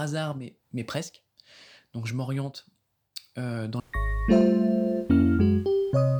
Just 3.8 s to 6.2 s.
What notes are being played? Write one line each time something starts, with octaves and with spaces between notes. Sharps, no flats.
G#1 C#6 A#6
G3 A3 F4 C5 E5
F2 A#3 C#4 E4 F6
F#2 G#3 F#4
G4
C3 C#5 D#5 D#6